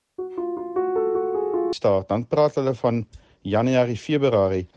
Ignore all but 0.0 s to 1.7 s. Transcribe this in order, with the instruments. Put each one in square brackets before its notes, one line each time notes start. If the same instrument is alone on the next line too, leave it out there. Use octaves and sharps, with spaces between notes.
[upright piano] F#4
F4
F4
F#4
A4
F#4
G#4
F4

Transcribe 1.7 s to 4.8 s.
start, dan praat hulle van Januarie, Februarie